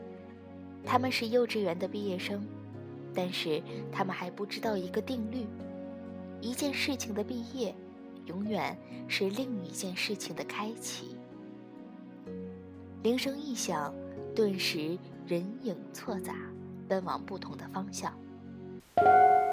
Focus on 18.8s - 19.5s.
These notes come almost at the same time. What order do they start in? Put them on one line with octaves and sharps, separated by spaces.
F5 G#4 F#5